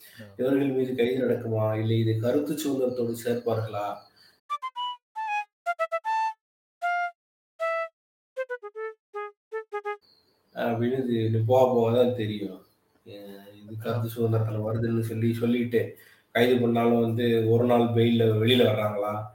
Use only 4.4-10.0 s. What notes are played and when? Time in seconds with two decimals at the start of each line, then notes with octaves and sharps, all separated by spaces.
4.50 D6
4.63 C6
4.76 B5
5.16 A5
5.28 G#5
5.66 F5
5.79 E5
5.92 E5
6.05 A5
6.82 F5
7.60 E5
8.37 C5
8.50 B4
8.62 G#4
8.75 A4
9.14 G#4
9.52 A4
9.72 G#4
9.84 G#4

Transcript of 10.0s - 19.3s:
அப்படின்னு இது போக போக தான் தெரியும். இது கருத்து சுதந்திரத்தில் வருதுன்னு சொல்லி சொல்லிட்டு கைது பண்ணாலும் வந்து ஒரு நாள் பெயில வெளியில வர்றாங்களா?